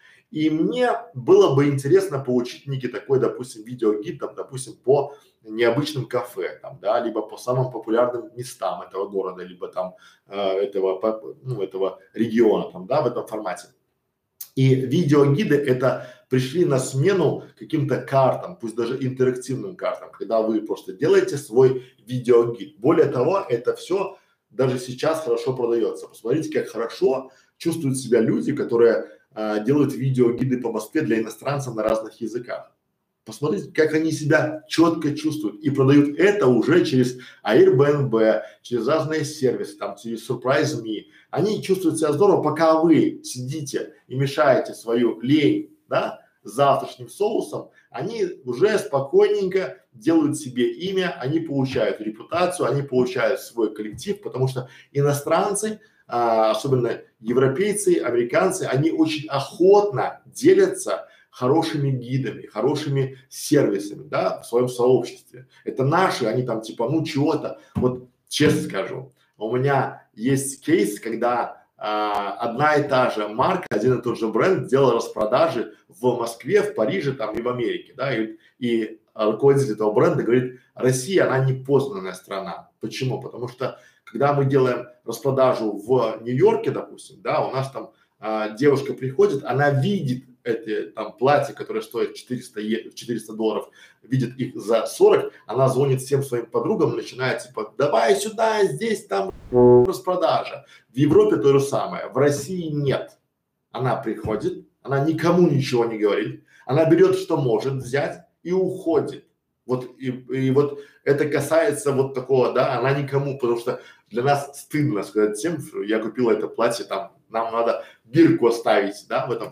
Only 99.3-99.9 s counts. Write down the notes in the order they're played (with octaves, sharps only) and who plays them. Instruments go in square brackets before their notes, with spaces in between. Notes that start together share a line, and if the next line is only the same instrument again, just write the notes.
[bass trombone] B2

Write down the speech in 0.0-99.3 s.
И мне было бы интересно получить некий такой, допустим, видеогид, там, допустим, по необычным кафе, там, да, либо по самым популярным местам этого города, либо там э, этого, ну, этого региона, там, да, в этом формате. И видеогиды это пришли на смену каким-то картам, пусть даже интерактивным картам, когда вы просто делаете свой видеогид. Более того, это все даже сейчас хорошо продается. Посмотрите, как хорошо чувствуют себя люди, которые а, делают видеогиды по Москве для иностранцев на разных языках. Посмотрите, как они себя четко чувствуют и продают это уже через Airbnb, через разные сервисы, там, через Surprise.me. Они чувствуют себя здорово, пока вы сидите и мешаете свою лень, да, завтрашним соусом, они уже спокойненько делают себе имя, они получают репутацию, они получают свой коллектив, потому что иностранцы, а, особенно европейцы, американцы, они очень охотно делятся хорошими гидами, хорошими сервисами, да, в своем сообществе. Это наши, они там типа, ну чего-то. Вот честно скажу, у меня есть кейс, когда а, одна и та же марка, один и тот же бренд делал распродажи в Москве, в Париже там и в Америке, да, и, и руководитель этого бренда говорит, Россия, она не познанная страна. Почему? Потому что когда мы делаем распродажу в Нью-Йорке, допустим, да, у нас там а, девушка приходит, она видит эти там платья, которые стоят 400, е 400 долларов, видит их за 40, она звонит всем своим подругам, начинает типа, давай сюда, здесь там